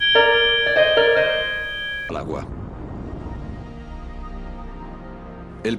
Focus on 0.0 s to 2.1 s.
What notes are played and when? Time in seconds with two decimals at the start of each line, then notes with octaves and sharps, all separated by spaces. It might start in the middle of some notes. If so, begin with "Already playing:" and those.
Already playing: G#6 D7 G7
0.15 A#4 D5
0.66 D5
0.76 C5 D#5
0.97 A#4 D5
1.16 C5 D#5